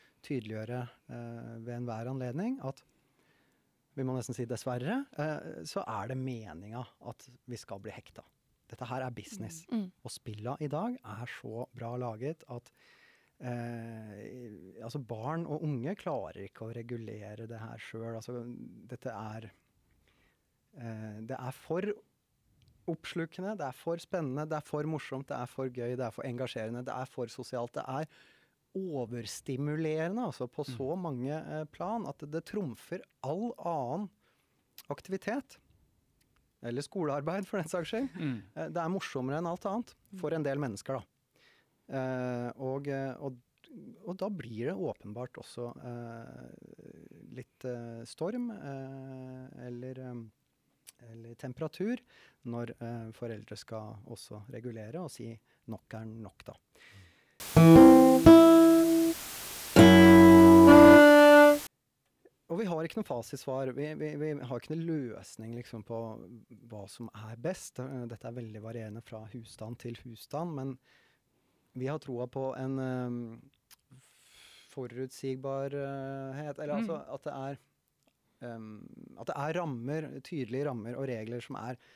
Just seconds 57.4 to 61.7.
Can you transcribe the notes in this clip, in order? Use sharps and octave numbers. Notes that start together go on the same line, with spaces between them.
E3
C4
E4
F#2 E4
D4